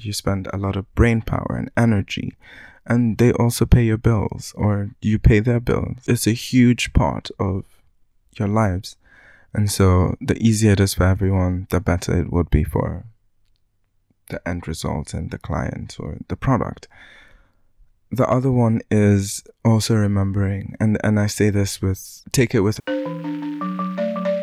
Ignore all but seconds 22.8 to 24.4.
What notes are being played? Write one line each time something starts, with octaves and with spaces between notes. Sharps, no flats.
D4 C5
E3
D4
D4
F#3
F#3
A3 D5
F#3
D5